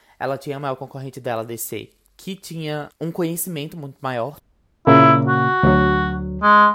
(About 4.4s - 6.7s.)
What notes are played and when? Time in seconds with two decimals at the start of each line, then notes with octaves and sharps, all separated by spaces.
4.87 A#2 C#3 A#3 E4
5.26 F#4
5.63 D2 F#3
6.43 G#3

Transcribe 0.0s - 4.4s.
Ela tinha a maior concorrente dela, DC, que tinha um conhecimento muito maior.